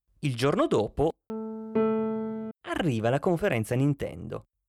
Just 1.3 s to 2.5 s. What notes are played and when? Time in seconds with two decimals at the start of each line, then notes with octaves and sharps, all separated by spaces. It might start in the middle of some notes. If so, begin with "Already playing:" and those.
Already playing: A3
1.75 A3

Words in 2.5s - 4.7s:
arriva la conferenza Nintendo.